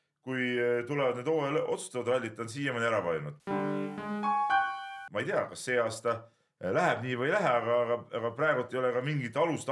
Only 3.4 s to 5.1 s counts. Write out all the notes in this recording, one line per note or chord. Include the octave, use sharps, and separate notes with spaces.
D3 G3
G#3
G#5 C#6
G5 C#6 F#6 G6